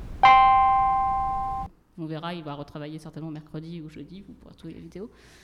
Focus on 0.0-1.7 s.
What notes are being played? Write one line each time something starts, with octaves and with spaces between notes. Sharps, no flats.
G5 C6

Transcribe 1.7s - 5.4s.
on, verra, il va retravailler certainement mercredi ou jeudi, vous pourrez trouver les vidéos,